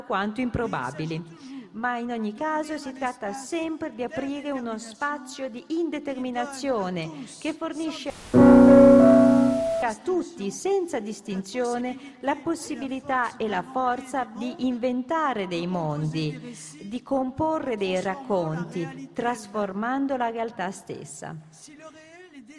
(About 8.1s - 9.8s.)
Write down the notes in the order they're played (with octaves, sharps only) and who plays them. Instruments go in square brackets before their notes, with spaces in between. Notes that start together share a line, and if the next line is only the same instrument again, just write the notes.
[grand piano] B2 F#3 C#4
C#5
E5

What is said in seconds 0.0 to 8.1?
quanto improbabili ma in ogni caso si tratta sempre di aprire uno spazio di indeterminazione che fornisce